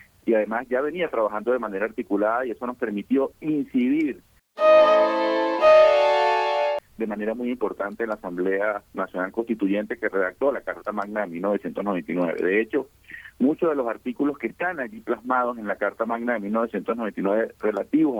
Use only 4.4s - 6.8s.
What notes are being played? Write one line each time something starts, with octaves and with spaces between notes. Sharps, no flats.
A3 C#4 E4 A4 C5 D#5
F#4 A4 D5 D#5 F5 G#5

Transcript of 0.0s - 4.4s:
y además ya venía trabajando de manera articulada y eso nos permitió incidir